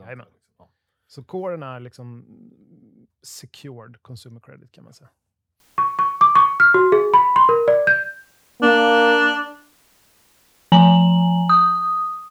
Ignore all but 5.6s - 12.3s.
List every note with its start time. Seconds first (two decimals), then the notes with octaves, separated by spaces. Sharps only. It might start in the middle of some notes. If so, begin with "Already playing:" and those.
5.78 C#6
5.99 C#6
6.21 D6
6.36 C#6
6.60 F6
6.74 F#4
6.92 G#4
7.14 B5
7.36 C6
7.49 A#4
7.68 D5
7.87 G6
8.62 A#3 D4
10.72 F3 G#5 A#5 F#7
11.49 D#6